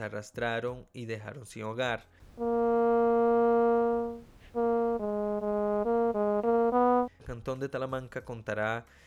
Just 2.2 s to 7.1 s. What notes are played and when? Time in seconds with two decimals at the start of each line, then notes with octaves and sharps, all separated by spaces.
2.40 A#3
4.56 A#3
4.99 G#3
5.41 G#3
5.85 A#3
6.14 G#3
6.43 A#3
6.72 B3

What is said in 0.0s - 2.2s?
arrastraron y dejaron sin hogar.